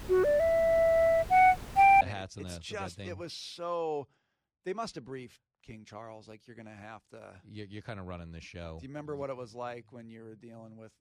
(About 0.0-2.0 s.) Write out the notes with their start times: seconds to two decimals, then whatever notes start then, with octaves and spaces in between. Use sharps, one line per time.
0.09 F#4
0.24 D5
0.40 E5
1.30 F#5
1.76 G5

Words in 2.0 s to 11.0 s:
and it- hats and it's the- the just it was so. They must have briefed King Charles like you're going to have to. You're, you're kind of running the show. Do you remember what it was like when you were dealing with?